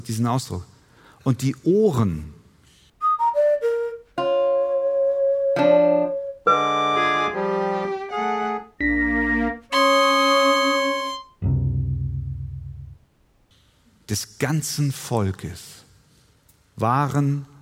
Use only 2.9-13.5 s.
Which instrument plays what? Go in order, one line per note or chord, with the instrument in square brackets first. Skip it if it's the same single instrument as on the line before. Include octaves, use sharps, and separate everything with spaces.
[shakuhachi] D#6
A#5
D5
A#4
[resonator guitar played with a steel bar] F4 [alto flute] C#5
[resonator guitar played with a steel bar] F3 D4
[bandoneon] D3 G#3 D6 [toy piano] B4
[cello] F4 G#4
[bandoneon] F3 G3 [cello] G4
[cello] A3 F#5 [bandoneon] G#4
[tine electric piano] A#1 D4 B6 [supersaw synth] A#3 [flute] A#6
[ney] C#4 [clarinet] C#5 [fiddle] C6 [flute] D#6
[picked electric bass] F#1 C#2 C3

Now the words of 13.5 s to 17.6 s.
des ganzen Volkes waren